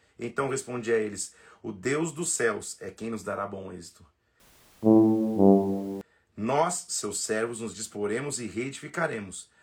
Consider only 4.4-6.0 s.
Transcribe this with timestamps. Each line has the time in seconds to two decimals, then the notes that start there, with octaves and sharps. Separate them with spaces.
4.84 A2
5.37 G2